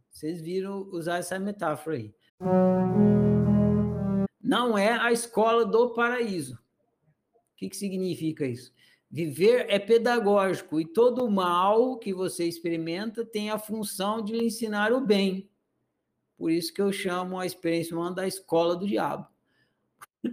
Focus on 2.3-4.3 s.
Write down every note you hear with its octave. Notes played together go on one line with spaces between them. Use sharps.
E2 B2 F#3
G#3
G#3
G3